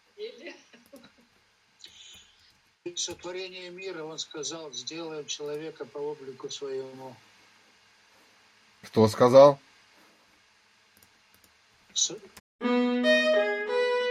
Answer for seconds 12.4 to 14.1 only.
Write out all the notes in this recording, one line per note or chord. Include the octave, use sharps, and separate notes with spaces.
B3
D#5
G#4
B4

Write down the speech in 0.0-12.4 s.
виде При сотворении мира он сказал, сделаем человека по облику своему. Кто сказал? С-